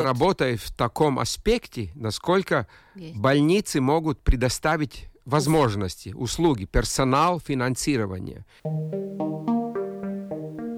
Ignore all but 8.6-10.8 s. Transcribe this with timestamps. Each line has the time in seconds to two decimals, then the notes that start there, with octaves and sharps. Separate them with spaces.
8.65 D#3
8.93 G3
9.20 D#3
9.48 A#3
9.75 G3
10.03 G3
10.31 D#3
10.59 A#3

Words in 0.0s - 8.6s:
работает в таком аспекте, насколько Есть. больницы могут предоставить возможности, услуги, персонал, финансирование.